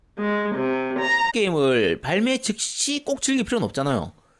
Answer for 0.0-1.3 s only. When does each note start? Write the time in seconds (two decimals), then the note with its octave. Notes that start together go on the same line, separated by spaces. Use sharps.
0.17 G#3
0.56 C3
1.00 A#5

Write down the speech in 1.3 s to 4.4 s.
게임을 발매 즉시 꼭 즐길 필요는 없잖아요.